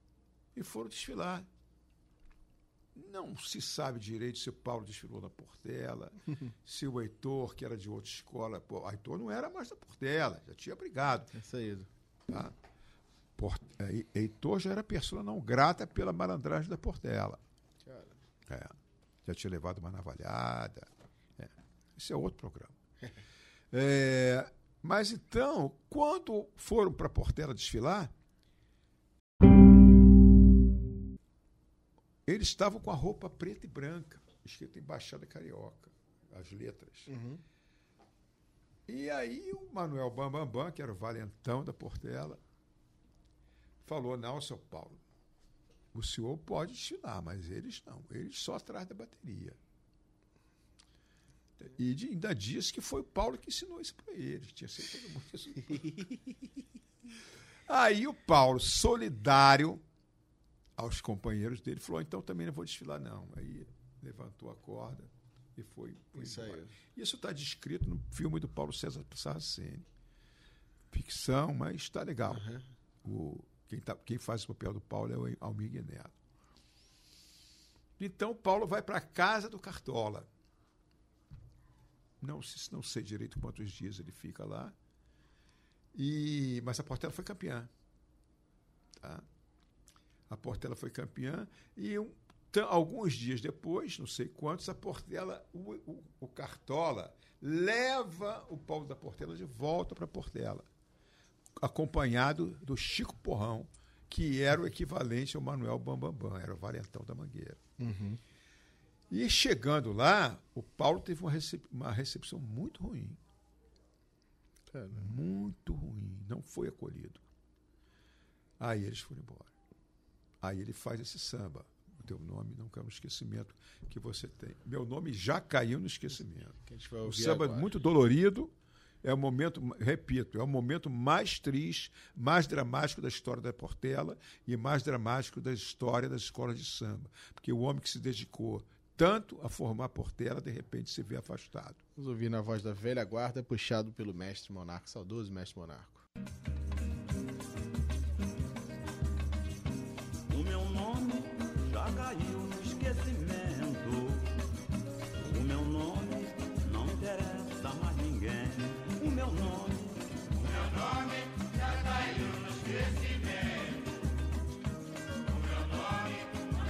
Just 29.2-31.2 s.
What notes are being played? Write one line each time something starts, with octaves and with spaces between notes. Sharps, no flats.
A#1 G2 G3 C4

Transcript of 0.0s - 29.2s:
e foram desfilar. Não se sabe direito se o Paulo desfilou na Portela, se o Heitor, que era de outra escola. Pô, o Heitor não era mais da Portela, já tinha brigado. Essa aí. Tá? Port... é, Heitor já era pessoa não grata pela malandragem da Portela. Cara. É. Já tinha levado uma navalhada. É. Isso é outro programa. É, mas então, quando foram para Portela desfilar,